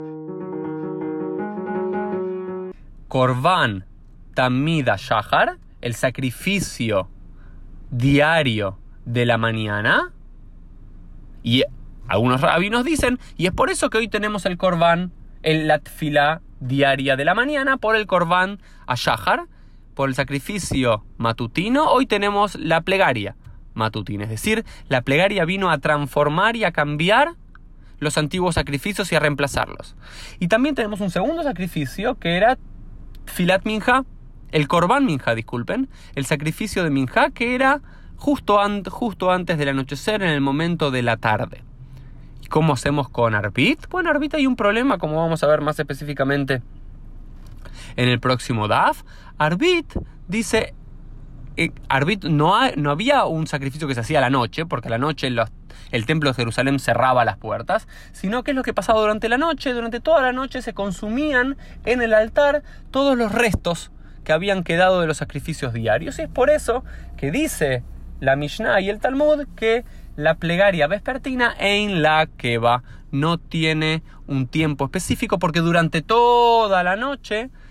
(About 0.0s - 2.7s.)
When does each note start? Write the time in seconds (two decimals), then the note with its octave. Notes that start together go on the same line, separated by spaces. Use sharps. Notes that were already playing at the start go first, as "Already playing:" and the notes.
Already playing: D#3
0.28 F#3
0.40 F#3
0.52 D#3
0.64 D#3
0.83 F#3
1.01 D#3
1.20 F#3
1.39 G#3
1.57 F#3
1.66 G#3
1.75 F#3
1.93 G#3
2.12 F#3
2.48 F#3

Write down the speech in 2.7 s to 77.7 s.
corbán tamida shahar, el sacrificio diario de la mañana. Y algunos rabinos dicen, y es por eso que hoy tenemos el corbán, el latfila diaria de la mañana, por el corbán a Shahar, por el sacrificio matutino, hoy tenemos la plegaria matutina. Es decir, la plegaria vino a transformar y a cambiar los antiguos sacrificios y a reemplazarlos. Y también tenemos un segundo sacrificio que era filat minja, el corbán minja, disculpen, el sacrificio de minja que era justo, justo antes del anochecer, en el momento de la tarde. ¿Y cómo hacemos con Arbit? Bueno, Arbit hay un problema, como vamos a ver más específicamente en el próximo DAF. Arbit dice eh, no, no, había un sacrificio que se hacía a la noche, porque a la noche el templo de Jerusalén cerraba las puertas, sino que es lo que pasaba durante la noche. Durante toda la noche se consumían en el altar todos los restos que habían quedado de los sacrificios diarios. Y es por eso que dice la Mishnah y el Talmud que la plegaria vespertina en la va no tiene un tiempo específico porque durante toda la noche